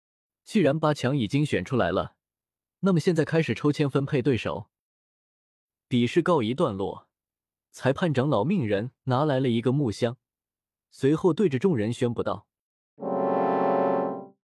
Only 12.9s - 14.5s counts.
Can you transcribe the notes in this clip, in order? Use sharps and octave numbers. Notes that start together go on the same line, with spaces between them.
A#2 C#3 F#3 G3 A3 C4